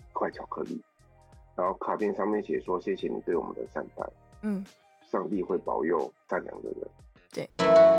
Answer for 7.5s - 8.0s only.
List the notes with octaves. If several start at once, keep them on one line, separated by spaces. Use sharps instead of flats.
F#2 E3 A3 E4
F#4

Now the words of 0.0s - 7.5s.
块巧克力。然后卡片上面写说：“谢谢你对我们的善待，嗯，上帝会保佑善良的人。”对。